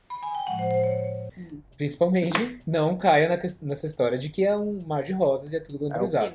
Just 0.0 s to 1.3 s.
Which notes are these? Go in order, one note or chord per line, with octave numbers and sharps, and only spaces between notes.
B5
G#5
G5
A2 F3 G#3 F#5
C5
C5
C#5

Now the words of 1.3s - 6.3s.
sim. Principalmente, não caia na nessa história de que é um mar de rosas e é tudo glamorizado.